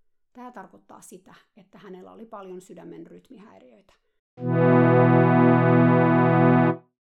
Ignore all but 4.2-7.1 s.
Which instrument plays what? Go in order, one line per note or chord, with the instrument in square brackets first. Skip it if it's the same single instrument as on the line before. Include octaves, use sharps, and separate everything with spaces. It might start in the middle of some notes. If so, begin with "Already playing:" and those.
[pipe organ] B2 E3 B3